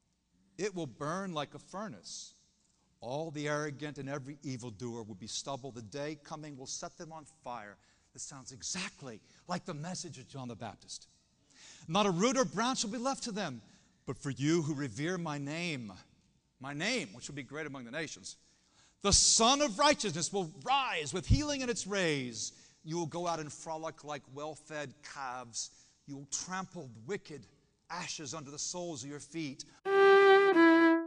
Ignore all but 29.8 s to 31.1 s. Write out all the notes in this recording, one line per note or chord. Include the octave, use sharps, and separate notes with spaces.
G4
E4